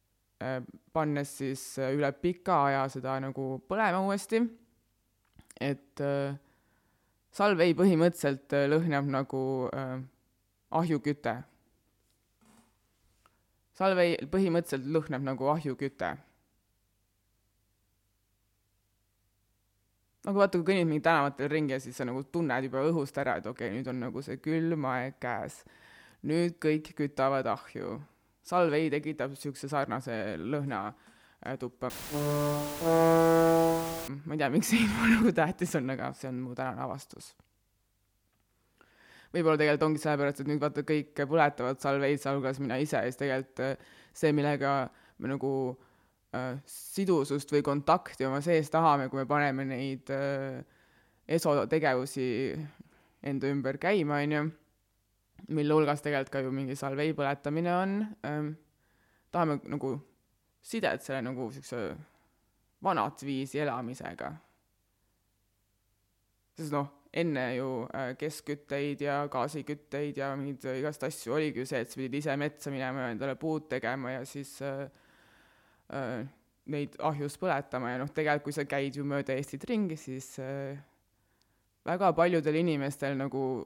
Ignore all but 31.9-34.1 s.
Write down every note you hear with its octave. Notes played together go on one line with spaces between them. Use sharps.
D3
E3